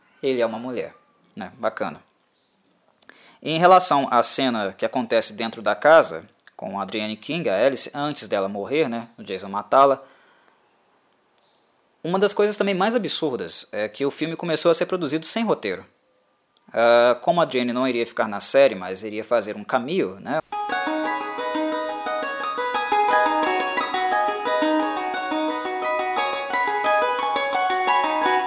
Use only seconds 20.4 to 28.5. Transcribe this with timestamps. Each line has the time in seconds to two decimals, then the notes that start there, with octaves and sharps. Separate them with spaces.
20.52 G#4
20.69 C#5 F#5
20.87 D#4
21.04 G#4 C#5 B5
21.20 G#4
21.38 B4 D#5
21.55 D#4
21.72 B4 D#5
21.89 G#4
22.06 D#5 F#5
22.22 C#5
22.40 G#5
22.43 D#6
22.58 B4
22.74 G#5 D#6
22.92 G#4
23.08 B4 D#5 G#5
23.26 D#4
23.43 F#4 C#5
23.60 C#5
23.77 B5
23.81 D#6
23.94 F#4
24.11 D#5 G#5
24.28 G#4
24.45 B4 D#5
24.62 D#4
24.79 G#4 C#5
24.97 F#4
25.14 C#5 F#5
25.31 D#4
25.48 B4 D#5
25.65 F#4
25.82 D#5 B5
25.99 F#4
26.16 C#5 G#5 D#6
26.33 C#5
26.50 F#5 B5
26.67 G#4
26.84 D#5 G#5
27.02 B4
27.19 G#5 C#6
27.36 C#5
27.53 F#5 C#6
27.70 F#4
27.87 C#5 G#5 B5
28.04 D#4
28.21 F#4 B4 G#5